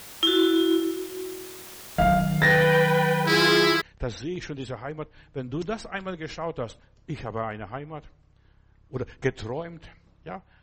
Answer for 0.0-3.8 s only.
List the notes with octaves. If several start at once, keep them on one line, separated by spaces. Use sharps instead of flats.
E4 F#4
D#3 F#3 F5
B4 G5 A6 A#6
E4 F4 G#4